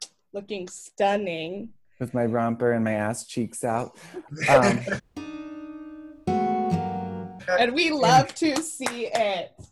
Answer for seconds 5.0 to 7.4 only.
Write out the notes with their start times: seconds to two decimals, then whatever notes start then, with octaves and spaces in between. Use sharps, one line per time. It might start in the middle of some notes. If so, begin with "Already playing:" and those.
5.16 D4 D#4
6.27 G#3 A3 B3 F#4
6.70 G2 F#3 A3 A#3